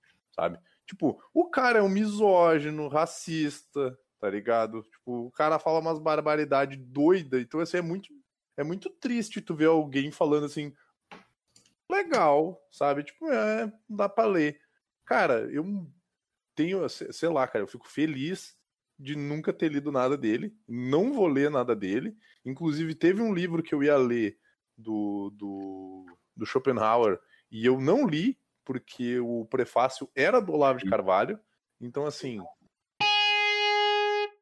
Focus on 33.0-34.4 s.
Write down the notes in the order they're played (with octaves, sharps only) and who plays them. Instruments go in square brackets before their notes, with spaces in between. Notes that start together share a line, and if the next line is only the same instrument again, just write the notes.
[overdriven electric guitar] G#4